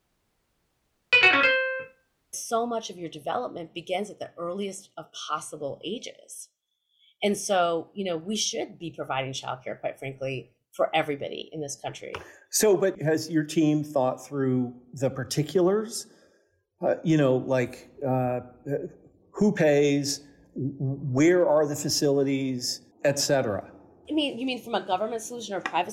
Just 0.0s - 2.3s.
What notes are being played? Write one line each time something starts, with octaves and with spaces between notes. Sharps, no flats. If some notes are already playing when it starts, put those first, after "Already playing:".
B4
F#4
C#4
C5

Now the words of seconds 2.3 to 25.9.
so much of your development begins at the earliest of possible ages. And so, you know, we should be providing childcare, quite frankly, for everybody in this country. So, but has your team thought through the particulars uh, you know, like uh, who pays, where are the facilities, et cetera. I mean, you mean from a government solution or a private